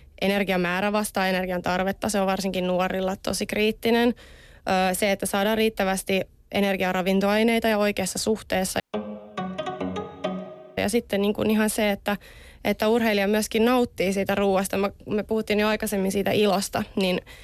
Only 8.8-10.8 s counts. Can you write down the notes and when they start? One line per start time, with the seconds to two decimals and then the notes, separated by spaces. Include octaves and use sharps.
8.94 G#2
9.38 F#3 F#4
9.59 D#4
9.67 F#4
9.81 F#2
9.96 G#4
10.24 F#3 D#4